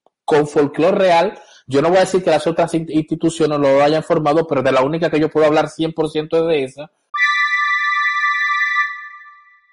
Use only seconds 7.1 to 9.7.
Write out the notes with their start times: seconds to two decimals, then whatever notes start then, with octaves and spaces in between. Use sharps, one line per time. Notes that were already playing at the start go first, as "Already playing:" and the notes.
7.14 D6 A6 B6